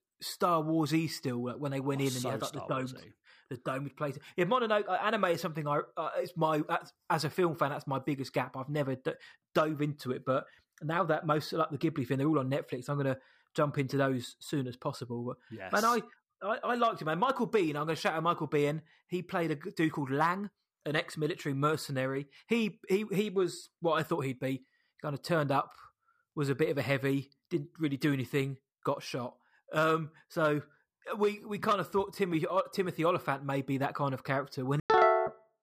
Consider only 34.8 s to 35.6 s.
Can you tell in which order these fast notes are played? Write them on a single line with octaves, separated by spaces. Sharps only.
A4 F#4 F5 E5